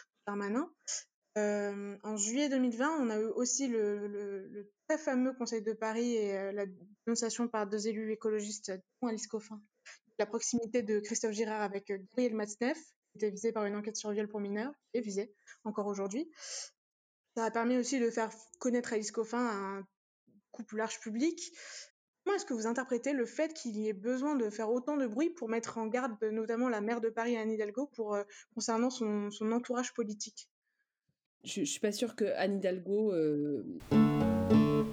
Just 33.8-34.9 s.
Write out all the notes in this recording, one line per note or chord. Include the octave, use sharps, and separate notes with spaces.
D3 A3
F#2
D3 A3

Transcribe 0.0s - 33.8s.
Darmanin. Euh, en juillet 2020, on a eu aussi le, très fameux Conseil de Paris et euh, la dénonciation par deux élus écologistes, dont Alice Coffin, la proximité de Christophe Girard avec euh, Gabriel Matzneff, qui était visé par une enquête sur viol pour mineurs, et visé encore aujourd'hui. Ça a permis aussi de faire connaître Alice Coffin à un couple large public. Comment est-ce que vous interprétez le fait qu'il y ait besoin de faire autant de bruit pour mettre en garde notamment la maire de Paris, Anne Hidalgo, pour, concernant son entourage politique? Je, ne suis pas sûre que Anne Hidalgo, euh,